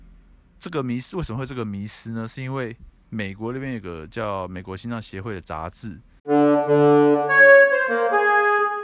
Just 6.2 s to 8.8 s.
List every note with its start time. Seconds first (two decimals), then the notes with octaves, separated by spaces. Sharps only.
6.28 D3
6.66 D3
7.29 C#5
7.72 C5
7.89 A#3
8.12 G#4